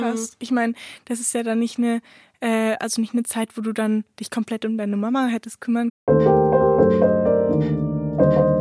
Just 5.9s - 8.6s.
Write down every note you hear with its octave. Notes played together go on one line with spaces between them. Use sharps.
D#2 D#3 A3 A4 C5
G4 A#4
C5
G4 A#4
G2 F#3 A3 A4 C5
C5 D#5
A#4 D5
D#2 D3 A3
D#2 D3 G3 A#3 C5 D#5
C5 D#5